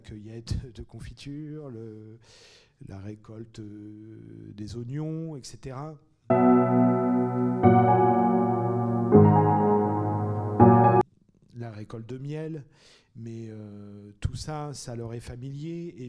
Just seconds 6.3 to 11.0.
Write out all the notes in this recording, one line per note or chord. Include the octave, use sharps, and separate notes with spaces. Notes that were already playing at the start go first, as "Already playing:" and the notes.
Already playing: B2 F#3 E5
A#2 F#3 F#5
G#5
G#2 D#3 G#3
A#5
G#5
A#5
A#2 F#3 G#5
G#5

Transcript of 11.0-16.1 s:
La récolte de miel. Mais euh, tout ça, ça leur est familier. Et